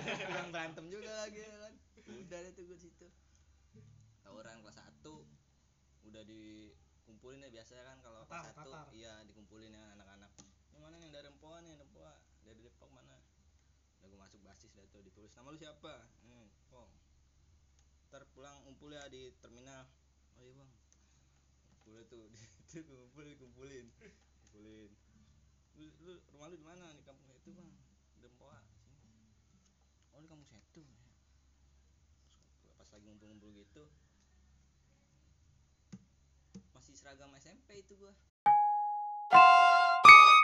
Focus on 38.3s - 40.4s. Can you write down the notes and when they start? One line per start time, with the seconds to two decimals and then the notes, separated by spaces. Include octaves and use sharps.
38.46 G#5
39.33 F5 F#5 C6 E7
40.05 D6 D#6 C#7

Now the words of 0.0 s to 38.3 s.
bilang berantem juga lagi ya kan. Udah deh tuh gue situ. Tawuran kelas 1 udah dikumpulin ya biasa kan kalau kelas Tatar, 1 tatar. iya dikumpulin ya anak-anak. Yang mana nih yang dari Rempoa nih Rempoa dari Depok mana udah gue masuk basis dah tuh ditulis. Nama lu siapa? Hmm, Pong ntar pulang ngumpul ya di terminal. Oh iya bang ngumpul tuh di itu ngumpul dikumpulin. Kumpulin. Lu, lu rumah lu di mana? Di kampung itu bang Dempoa sini. Oh di kampung Setu pas lagi ngumpul-ngumpul gitu. Masih seragam SMP itu gua.